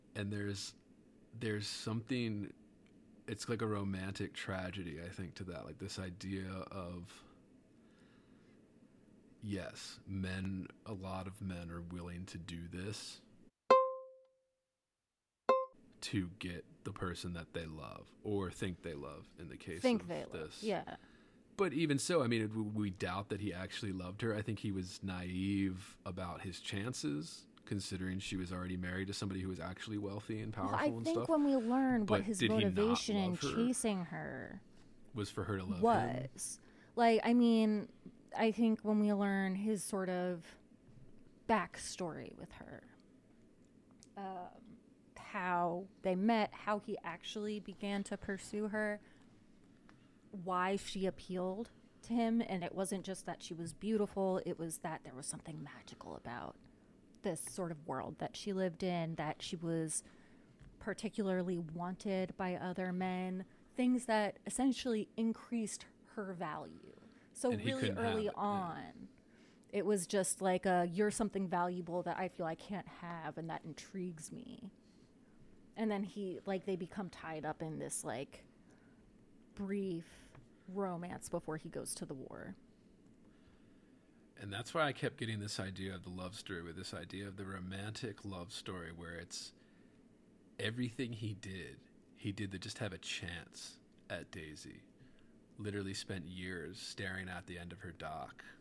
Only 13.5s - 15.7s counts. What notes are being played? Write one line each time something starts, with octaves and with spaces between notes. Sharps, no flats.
C5
C5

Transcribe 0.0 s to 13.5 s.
And there's there's something it's like a romantic tragedy, I think, to that. Like this idea of yes, men a lot of men are willing to do this